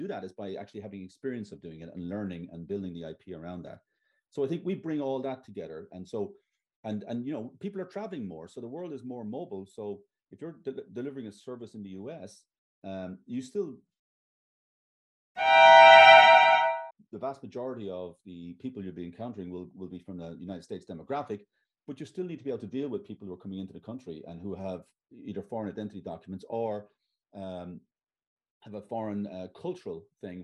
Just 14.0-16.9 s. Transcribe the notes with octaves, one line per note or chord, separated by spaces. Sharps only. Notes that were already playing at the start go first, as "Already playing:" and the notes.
E5 F#5 G5 A#5